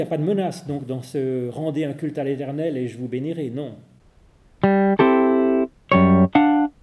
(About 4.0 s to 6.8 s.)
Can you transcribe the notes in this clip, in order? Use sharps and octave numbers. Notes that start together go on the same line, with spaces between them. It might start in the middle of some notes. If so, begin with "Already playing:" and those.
G3
C4 E4 G4 A4
F#2 G3 C#5
D4 F5 F#5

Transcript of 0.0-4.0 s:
n'y a pas de menace, donc dans ce rendez un culte à l'éternel et je vous bénirai. Non.